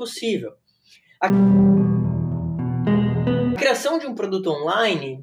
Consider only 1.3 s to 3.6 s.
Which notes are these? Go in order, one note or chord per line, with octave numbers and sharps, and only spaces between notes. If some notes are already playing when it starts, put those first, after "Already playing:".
Already playing: B2 G3
E2
B2
E2
E2
B2
B2 G#3
E2
B3